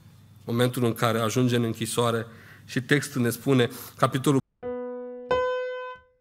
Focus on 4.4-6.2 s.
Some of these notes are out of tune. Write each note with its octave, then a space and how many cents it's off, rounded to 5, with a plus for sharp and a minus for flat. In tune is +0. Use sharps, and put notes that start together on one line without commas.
B3 +0
B4 +35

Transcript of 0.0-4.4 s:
momentul în care ajunge în închisoare și textul ne spune, capitolul